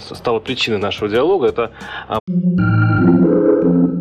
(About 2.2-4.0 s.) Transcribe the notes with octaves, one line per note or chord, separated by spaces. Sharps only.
F3 F#3
A2 E3 D#4 G5 F6
F3 F#3 B3 C4 E4 F4
D4 E4 G#4 A4 B4 C5
F3 C4 C#4 A4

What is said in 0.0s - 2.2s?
стало причиной нашего диалога. Это а,